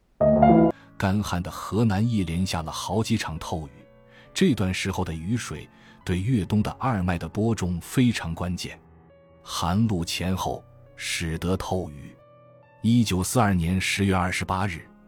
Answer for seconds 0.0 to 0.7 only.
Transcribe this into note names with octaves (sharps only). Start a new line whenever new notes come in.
D2 D#5
D2
F5
E3